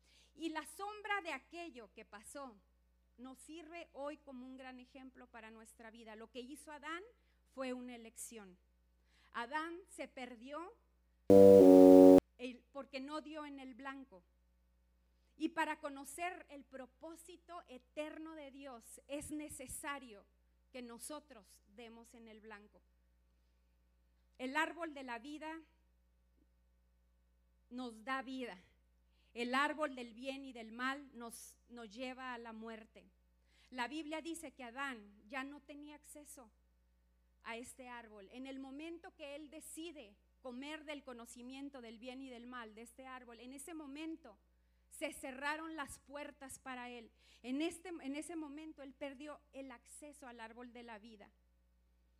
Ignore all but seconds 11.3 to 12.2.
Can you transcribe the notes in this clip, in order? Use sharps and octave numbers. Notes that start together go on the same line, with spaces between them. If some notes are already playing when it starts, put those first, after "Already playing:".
Already playing: G2
F#2